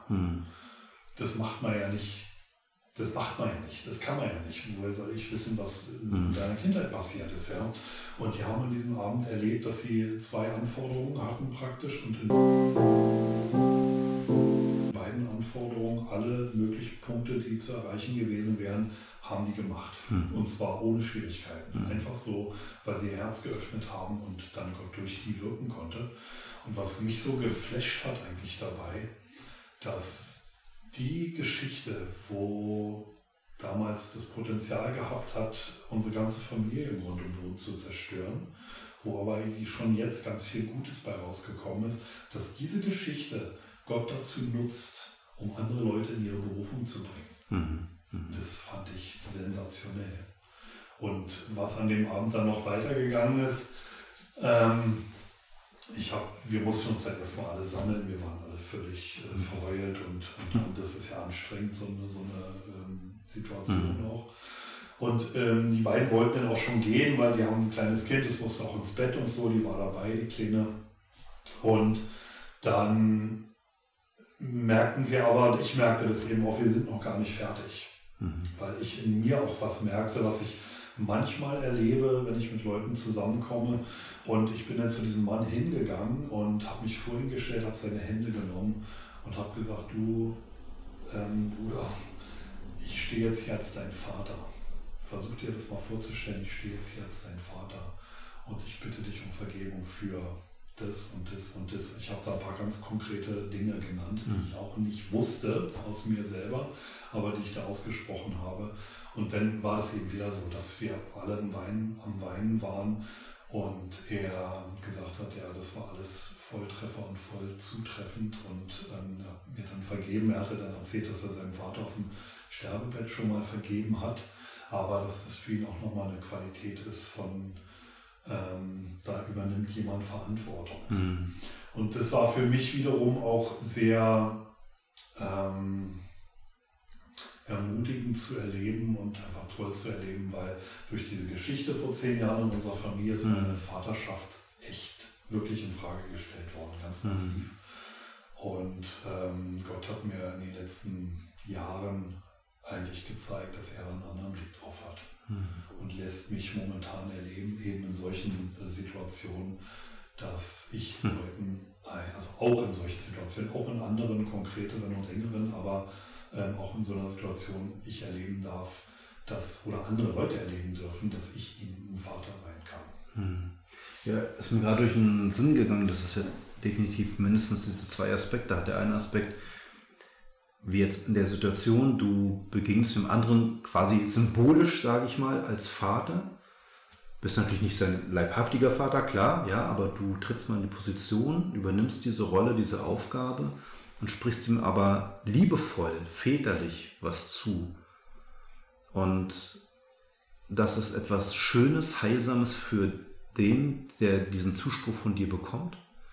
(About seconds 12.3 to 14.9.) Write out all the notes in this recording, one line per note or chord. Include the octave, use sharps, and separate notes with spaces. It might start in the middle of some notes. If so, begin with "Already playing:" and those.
Already playing: C3 G3 C4 G4
A#2 F3 A3 E4 G4
C3 G3 C4 G4
C3 F3 A3 E4 G4